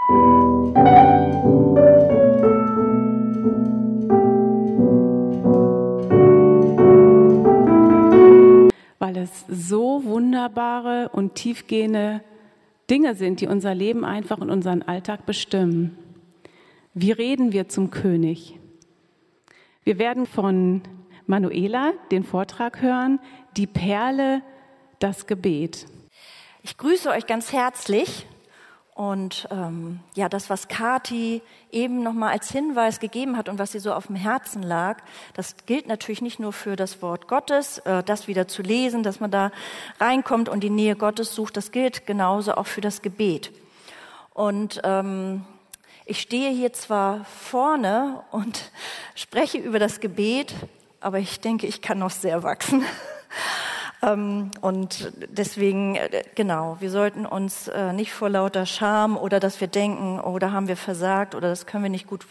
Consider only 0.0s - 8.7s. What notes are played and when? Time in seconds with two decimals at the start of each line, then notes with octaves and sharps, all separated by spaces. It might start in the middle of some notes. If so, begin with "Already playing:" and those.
Already playing: B5
0.09 E2 B2 G3 B3
0.75 F#2 D3 G3 B3 G5
0.86 F#5
0.96 G5
1.42 F#2 D3 G3 B3
1.76 D5
2.09 B2 A3 C#5
2.43 A4
2.76 B2 A3
3.43 B2 A3
4.10 B2 A3 G4
4.77 B2 F#3 B3
5.44 B2 F#3 B3
6.10 G2 D3 A3 F#4
6.78 G2 D3 A3 F#4
7.44 B2 A3 G4
7.67 E4
7.90 E4
8.12 B2 A3 F#4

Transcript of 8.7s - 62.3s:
weil es so wunderbare und tiefgehende Dinge sind, die unser Leben einfach und unseren Alltag bestimmen. Wie reden wir zum König? Wir werden von Manuela den Vortrag hören, die Perle, das Gebet. Ich grüße euch ganz herzlich und ähm, ja, das, was Kati eben nochmal als Hinweis gegeben hat und was ihr so auf dem Herzen lag, das gilt natürlich nicht nur für das Wort Gottes, äh, das wieder zu lesen, dass man da reinkommt und die Nähe Gottes sucht, das gilt genauso auch für das Gebet. Und ähm, ich stehe hier zwar vorne und spreche über das Gebet, aber ich denke, ich kann noch sehr wachsen. Ähm, und deswegen, äh, genau, wir sollten uns äh, nicht vor lauter Scham oder dass wir denken, oh, da haben wir versagt oder das können wir nicht gut.